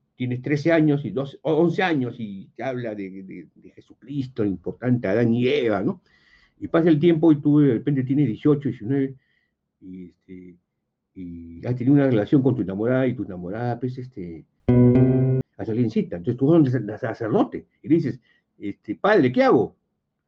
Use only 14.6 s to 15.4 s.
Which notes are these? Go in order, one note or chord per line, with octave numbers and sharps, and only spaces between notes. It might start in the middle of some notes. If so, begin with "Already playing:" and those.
B2
C3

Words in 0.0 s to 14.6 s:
tienes 13 años y 12, 11 años y te habla de, de, de Jesucristo, importante, Adán y Eva, ¿no? Y pasa el tiempo y tú de repente tienes 18, 19 y, este, y has tenido una relación con tu enamorada y tu enamorada, pues, este,